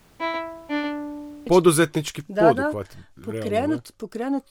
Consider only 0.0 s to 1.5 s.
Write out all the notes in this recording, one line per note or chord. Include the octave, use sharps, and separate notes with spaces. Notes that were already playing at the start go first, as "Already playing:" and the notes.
E4
D4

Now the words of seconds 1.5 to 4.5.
poduzetnički da, poduhvat. Da, pokrenut, pokrenut